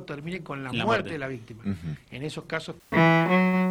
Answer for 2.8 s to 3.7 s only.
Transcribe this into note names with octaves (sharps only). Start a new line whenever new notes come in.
E3
F#3